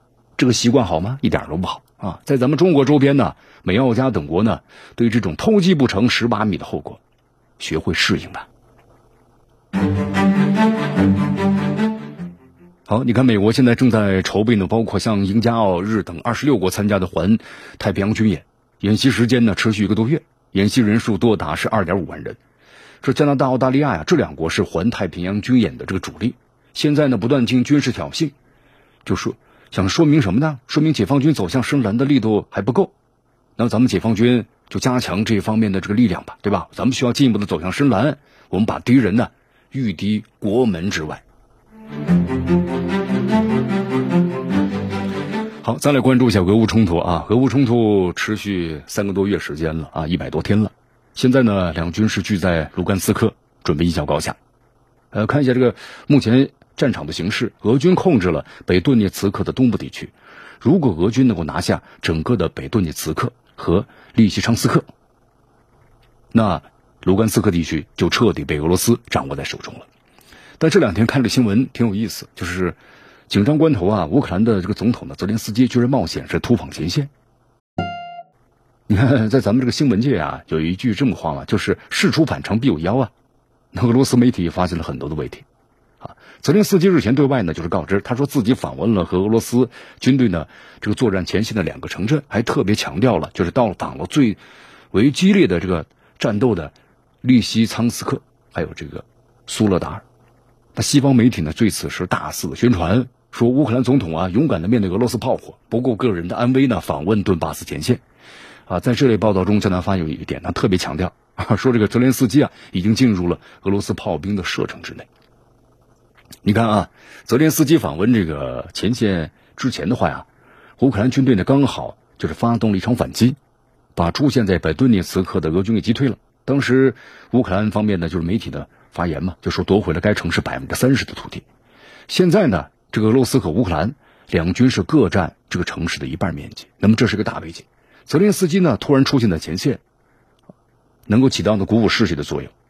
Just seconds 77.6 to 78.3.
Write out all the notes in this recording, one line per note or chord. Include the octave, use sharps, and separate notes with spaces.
F5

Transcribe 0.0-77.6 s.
这个习惯好吗？一点都不好啊！在咱们中国周边呢，美、澳、加等国呢，对这种偷鸡不成蚀把米的后果，学会适应吧。好，你看，美国现在正在筹备呢，包括像英加澳日等二十六国参加的环太平洋军演，演习时间呢持续一个多月，演习人数多达是二点五万人。这加拿大、澳大利亚呀，这两国是环太平洋军演的这个主力。现在呢，不断进行军事挑衅，就说想说明什么呢？说明解放军走向深蓝的力度还不够。那咱们解放军就加强这方面的这个力量吧，对吧？咱们需要进一步的走向深蓝，我们把敌人呢御敌国门之外。好，再来关注一下俄乌冲突啊！俄乌冲突持续三个多月时间了啊，一百多天了。现在呢，两军是聚在卢甘斯克，准备一较高下。呃，看一下这个目前战场的形势，俄军控制了北顿涅茨克的东部地区。如果俄军能够拿下整个的北顿涅茨克和利西昌斯克，那卢甘斯克地区就彻底被俄罗斯掌握在手中了。但这两天看了新闻，挺有意思，就是。紧张关头啊，乌克兰的这个总统呢，泽连斯基居然冒险是突访前线。